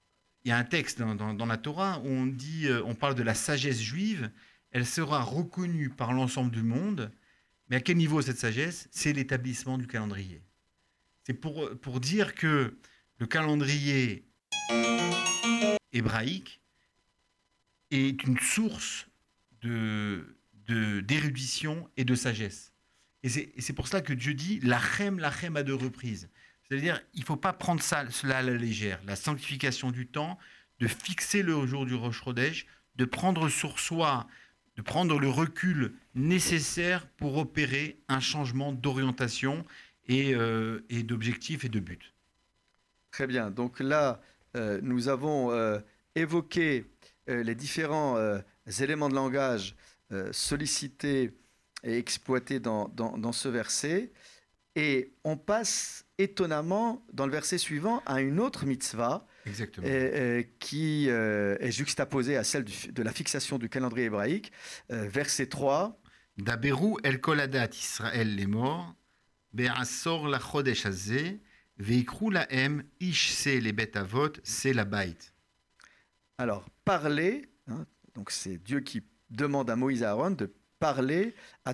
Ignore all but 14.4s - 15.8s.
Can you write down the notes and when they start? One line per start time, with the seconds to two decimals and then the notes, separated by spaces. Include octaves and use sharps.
14.52 G#5
14.69 A#2
14.83 A#3
14.98 F3
15.12 F#4
15.26 A#5
15.43 A#3
15.62 G#3